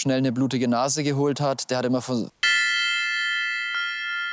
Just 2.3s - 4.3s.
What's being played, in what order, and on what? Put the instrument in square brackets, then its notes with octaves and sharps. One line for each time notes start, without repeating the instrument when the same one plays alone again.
[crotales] F6 A6 B6 C7 E7 G7
F6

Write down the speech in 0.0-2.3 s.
schnell eine blutige Nase geholt hat, der hat immer von,